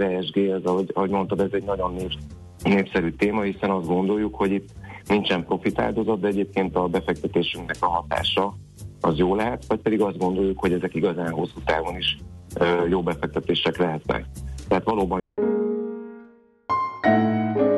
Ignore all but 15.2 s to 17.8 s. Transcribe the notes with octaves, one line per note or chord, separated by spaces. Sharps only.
G#3 A#3
C6
A2 D#4 E4 E5 F#5 A#6
G#3 C4 D4